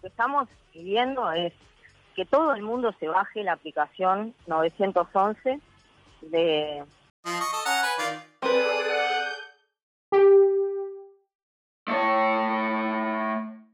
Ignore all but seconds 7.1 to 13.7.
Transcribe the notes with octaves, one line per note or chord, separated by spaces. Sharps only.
F3 D#5
D#5 C#6
A4 D#5
C#4 F#5 A#5
B4 G#5
D#3 F4 D5
C4 G#4 A4 B4 D5 D#6 F#6
F#5 G6
G4
A3 C#5